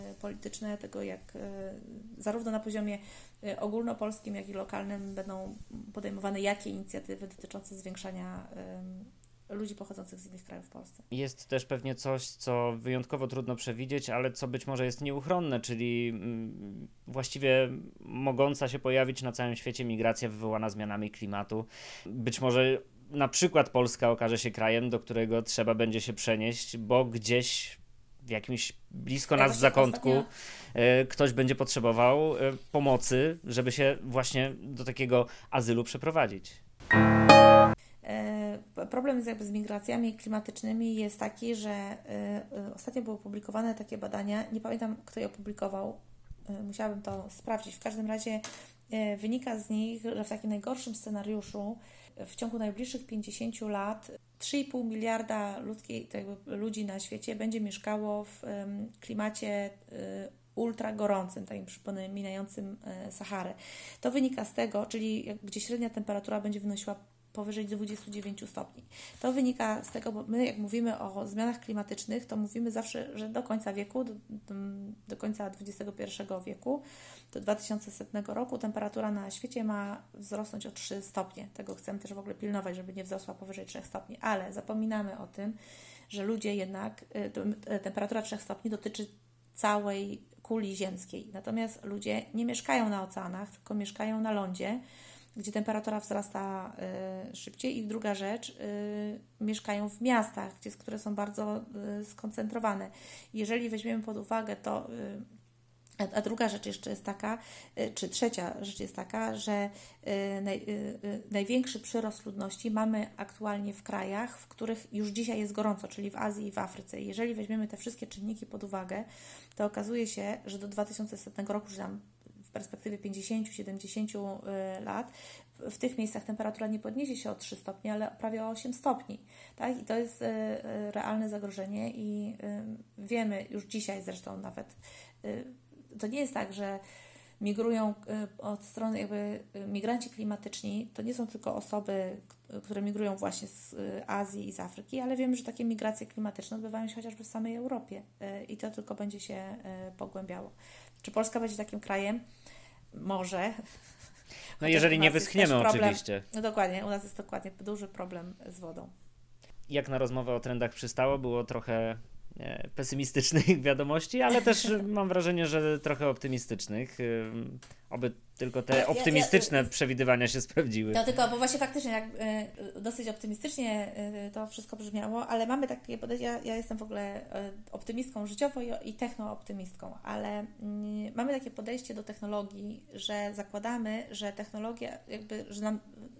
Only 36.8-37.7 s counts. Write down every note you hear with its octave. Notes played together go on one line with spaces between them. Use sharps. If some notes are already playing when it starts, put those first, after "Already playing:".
D1 A2 A#6
C#5 D#5 G#5